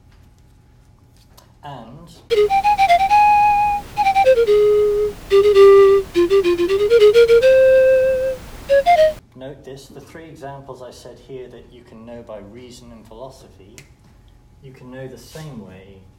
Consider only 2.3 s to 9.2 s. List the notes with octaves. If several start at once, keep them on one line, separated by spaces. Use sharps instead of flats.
A#4
G#4
G5
G#5
G5
F5
G5
G#5
G#5
G5
G5
C5
A#4
G#4
G4
G#4
G4
F4
G4
F4
F4
G4
G#4
A#4
G#4
A#4
A#4
C5
C#5
F5
D#5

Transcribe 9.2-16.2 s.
note this the three examples I said here that you can know by reason and philosophy, you can know the same way